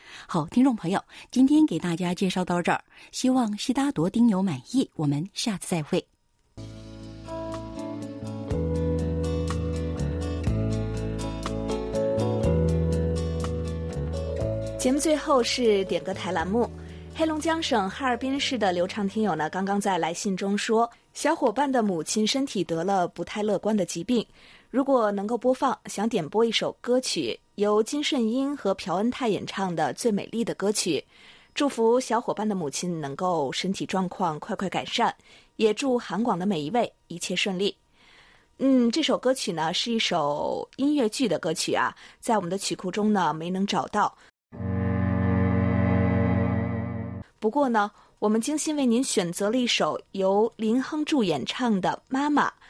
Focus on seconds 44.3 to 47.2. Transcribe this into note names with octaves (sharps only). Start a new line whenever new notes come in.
F#2 A#2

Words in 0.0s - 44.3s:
好，听众朋友，今天给大家介绍到这儿，希望悉达多丁友满意。我们下次再会。节目最后是点歌台栏目。黑龙江省哈尔滨市的刘畅听友呢，刚刚在来信中说，小伙伴的母亲身体得了不太乐观的疾病，如果能够播放，想点播一首歌曲，由金顺英和朴恩泰演唱的《最美丽的歌曲》，祝福小伙伴的母亲能够身体状况快快改善，也祝韩广的每一位一切顺利。嗯，这首歌曲呢是一首音乐剧的歌曲啊，在我们的曲库中呢没能找到。